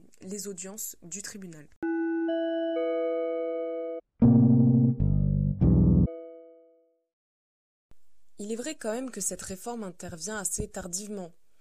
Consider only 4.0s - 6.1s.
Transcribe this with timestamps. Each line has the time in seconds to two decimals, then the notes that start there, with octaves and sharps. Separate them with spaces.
4.22 A2 C3 A#3
5.00 G1
5.61 B1 E2 G2